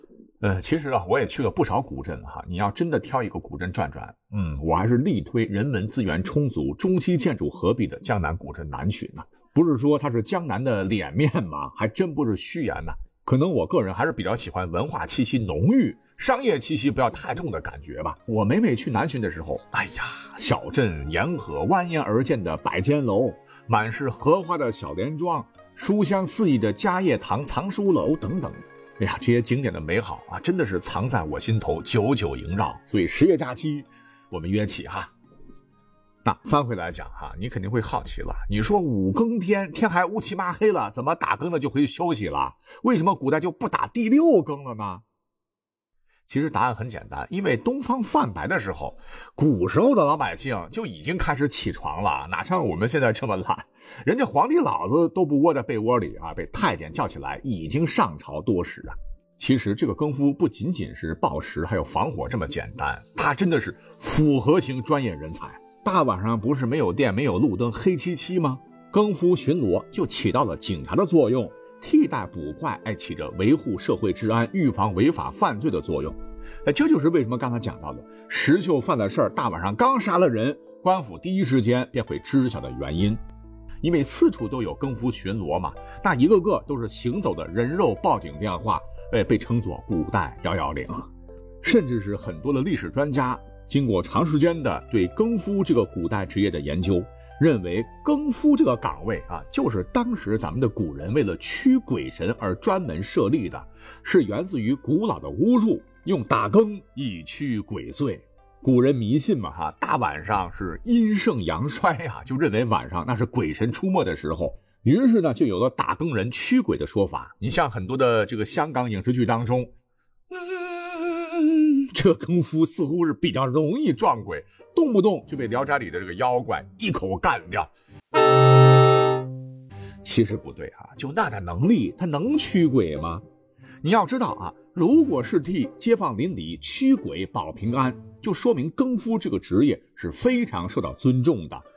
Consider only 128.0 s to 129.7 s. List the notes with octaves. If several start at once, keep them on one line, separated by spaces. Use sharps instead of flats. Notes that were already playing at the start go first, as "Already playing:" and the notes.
C3 D#4 G4 A4